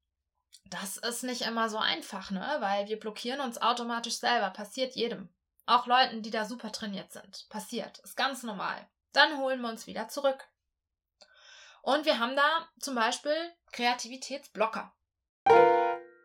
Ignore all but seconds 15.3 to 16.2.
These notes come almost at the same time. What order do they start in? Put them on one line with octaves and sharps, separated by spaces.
G5 A#4 F4 B4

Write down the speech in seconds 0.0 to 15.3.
das ist nicht immer so einfach, ne? Weil wir blockieren uns automatisch selber. Passiert jedem. Auch Leuten, die da super trainiert sind. Passiert. Ist ganz normal. Dann holen wir uns wieder zurück. Und wir haben da zum Beispiel Kreativitätsblocker.